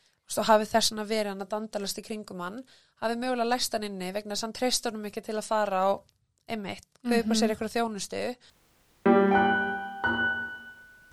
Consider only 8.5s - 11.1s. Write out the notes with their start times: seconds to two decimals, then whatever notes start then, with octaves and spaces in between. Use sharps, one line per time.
9.06 G3
9.31 G5 F#6
10.04 F#6